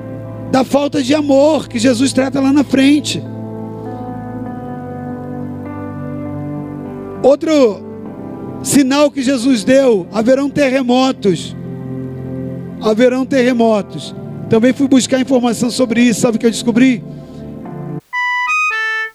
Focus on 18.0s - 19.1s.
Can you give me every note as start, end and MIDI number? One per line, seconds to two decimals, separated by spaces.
18.13 18.44 83
18.48 18.68 87
18.71 19.03 69